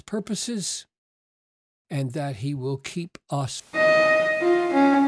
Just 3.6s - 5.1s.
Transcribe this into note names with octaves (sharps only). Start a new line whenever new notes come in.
D#5
F4
C#4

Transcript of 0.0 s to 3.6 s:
purposes, and that he will keep us